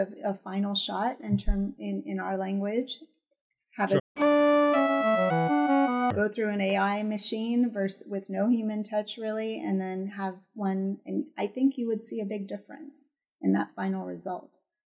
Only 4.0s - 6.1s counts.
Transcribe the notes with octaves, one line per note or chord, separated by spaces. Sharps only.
D4 D5
C#4 E5
C#4
A3
F#3
E3 F#5
D4
C#4
B3